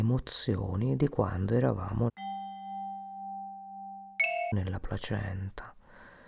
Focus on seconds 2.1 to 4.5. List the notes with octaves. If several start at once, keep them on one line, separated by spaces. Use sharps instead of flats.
G3 G5
E5 F5 C#7 E7